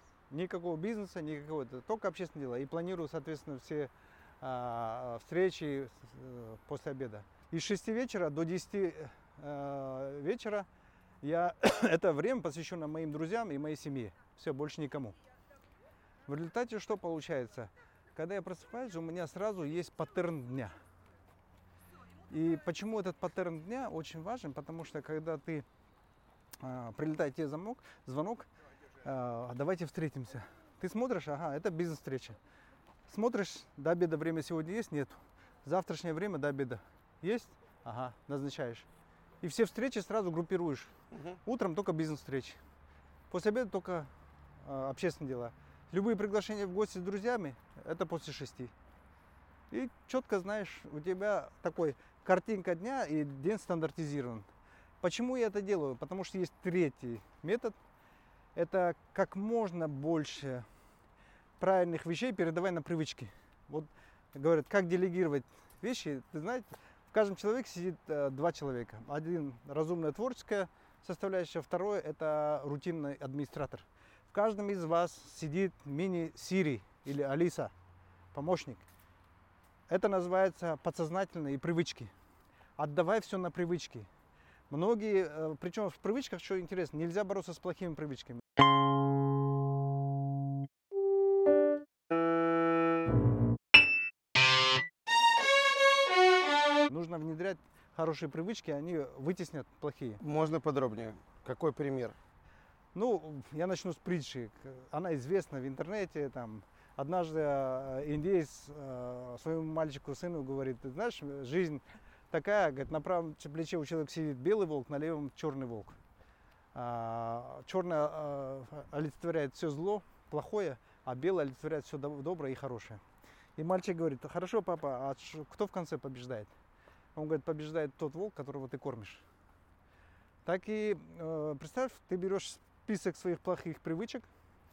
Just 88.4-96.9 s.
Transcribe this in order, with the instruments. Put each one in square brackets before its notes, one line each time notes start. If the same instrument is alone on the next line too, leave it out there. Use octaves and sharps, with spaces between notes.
[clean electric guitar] C#3 C6
[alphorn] G4
[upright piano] D4
[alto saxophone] E3
[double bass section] A#1 G#2 B2
[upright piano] E7
[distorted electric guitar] C3
[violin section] A#5
C#5
C#5
F#4
D4